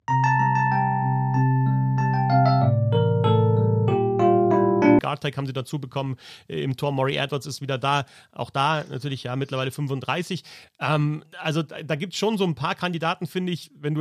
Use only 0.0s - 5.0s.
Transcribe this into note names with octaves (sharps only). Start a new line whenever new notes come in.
C3 A#5
A5
G3 A#5
A5
G3 G5
C3
C3 A5
G3
G3 A5
G5
C3 F5
E5
A2 D5
E3 A#4
A2 A4
G3
A#2 G4
G3 F4
G3 E4
A#2 D4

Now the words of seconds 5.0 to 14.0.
Guardtech haben sie dazu bekommen, äh, im Tor Maury Edwards ist wieder da, auch da natürlich ja mittlerweile 35. Ähm, also da, da gibt es schon so ein paar Kandidaten, finde ich, wenn du